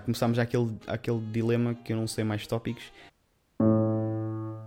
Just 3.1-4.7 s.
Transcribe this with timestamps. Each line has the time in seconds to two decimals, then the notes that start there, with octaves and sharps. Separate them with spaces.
3.60 A2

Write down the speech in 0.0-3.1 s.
Começámos aquele, aquele dilema que eu não sei mais tópicos.